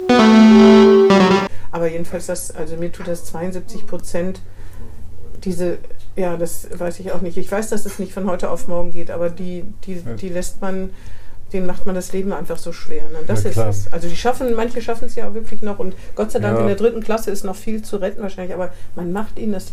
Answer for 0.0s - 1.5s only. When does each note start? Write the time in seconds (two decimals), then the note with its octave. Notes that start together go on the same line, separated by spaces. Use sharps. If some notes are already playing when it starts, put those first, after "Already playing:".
Already playing: F#4
0.09 B3
0.19 A3
0.50 G4
1.10 G3 F#4
1.20 F#3
1.31 G3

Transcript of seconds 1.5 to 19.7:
Aber jedenfalls das, also mir tut das 72 Prozent diese, ja, das weiß ich auch nicht. Ich weiß, dass es nicht von heute auf morgen geht, aber die, die, die lässt man, denen macht man das Leben einfach so schwer. Ne? Das ist es. Also die schaffen, manche schaffen es ja auch wirklich noch und Gott sei Dank ja. in der dritten Klasse ist noch viel zu retten wahrscheinlich, aber man macht ihnen das